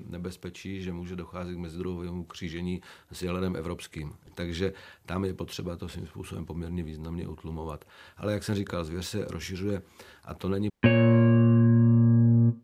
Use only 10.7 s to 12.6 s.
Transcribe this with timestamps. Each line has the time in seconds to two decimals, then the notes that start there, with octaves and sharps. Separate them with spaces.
10.84 A#2 C#5